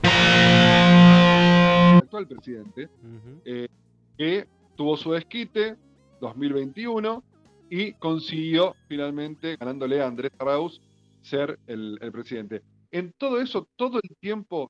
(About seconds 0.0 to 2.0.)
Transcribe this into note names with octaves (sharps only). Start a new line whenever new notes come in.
F3 A#5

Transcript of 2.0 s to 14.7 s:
actual presidente, eh, que tuvo su desquite 2021 y consiguió finalmente, ganándole a Andrés Arauz, ser el, presidente. En todo eso, todo el tiempo,